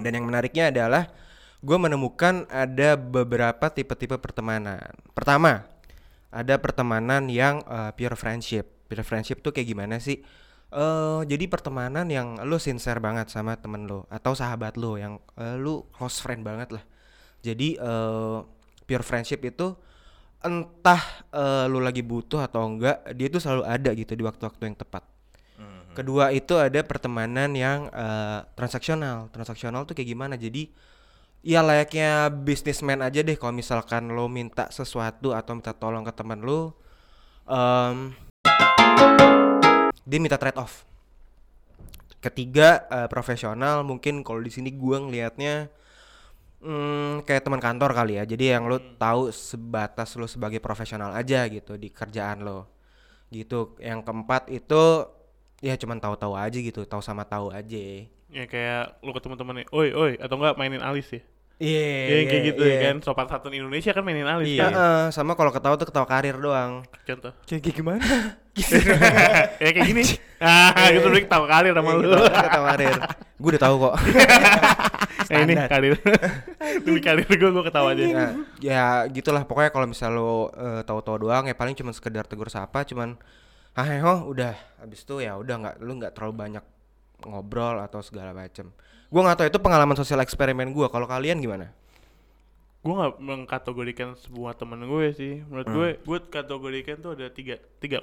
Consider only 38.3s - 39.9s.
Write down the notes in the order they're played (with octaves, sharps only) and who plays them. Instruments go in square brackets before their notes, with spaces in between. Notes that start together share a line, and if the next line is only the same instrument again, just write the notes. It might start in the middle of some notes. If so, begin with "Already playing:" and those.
[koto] E5 F5 G#5
C5 F5
A3 A#3 F4 G#4 A#4 F5
C#4 E4 F#4 A4
G#3 B3 C#4 A4 F5
E4 G#4 A#4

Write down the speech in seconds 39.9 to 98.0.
dia minta trade off. Ketiga eh, profesional mungkin kalau di sini gua ngelihatnya hmm, kayak teman kantor kali ya. Jadi yang lo tahu sebatas lo sebagai profesional aja gitu di kerjaan lo. Gitu. Yang keempat itu ya cuman tahu-tahu aja gitu, tahu sama tahu aja. Ya kayak lu ketemu temennya, oi oi atau enggak mainin alis ya. Iya, Ya, kayak gitu ya kan. Sopan santun Indonesia kan mainin alis Iya. kan. Heeh, sama kalau ketawa tuh ketawa karir doang. Contoh. Kayak gimana? ya kayak gini. Ah, gitu udah ketawa karir sama Iya, lu. ketawa, ketawa karir. Gue udah tahu kok. Eh ini karir. Demi karir gue gue ketawa aja. ya, ya gitulah pokoknya kalau misal lo eh, tahu-tahu doang ya paling cuma sekedar tegur sapa cuman ah ho udah habis itu ya udah nggak lu nggak terlalu banyak ngobrol atau segala macem gua nggak tahu itu pengalaman sosial eksperimen gua. Kalau kalian gimana? Gue nggak mengkategorikan sebuah temen gue sih. Menurut gue gue kategorikan tuh ada tiga tiga.